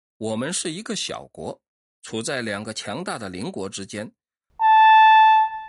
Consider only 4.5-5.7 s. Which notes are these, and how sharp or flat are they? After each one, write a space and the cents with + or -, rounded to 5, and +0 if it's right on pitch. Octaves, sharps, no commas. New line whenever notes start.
A5 -5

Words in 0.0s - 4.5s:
：“我们是一个小国，处在两个强大的邻国之间，